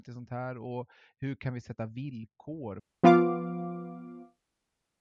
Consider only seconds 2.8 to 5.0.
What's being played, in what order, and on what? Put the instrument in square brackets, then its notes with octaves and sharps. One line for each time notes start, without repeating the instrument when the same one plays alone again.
[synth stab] F3 B3 F4 F5 D6